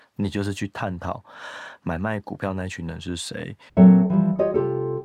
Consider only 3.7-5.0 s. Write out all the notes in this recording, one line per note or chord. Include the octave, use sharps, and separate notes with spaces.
A#2 F#3 C4 A4 C#5 E5
E3 F3 G3
F4 G4 C#5 D#5
C3 F4 G4 A4